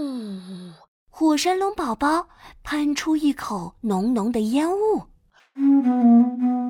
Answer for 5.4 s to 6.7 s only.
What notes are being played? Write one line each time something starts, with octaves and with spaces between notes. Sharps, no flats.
C#4
B3
A#3
B3
B3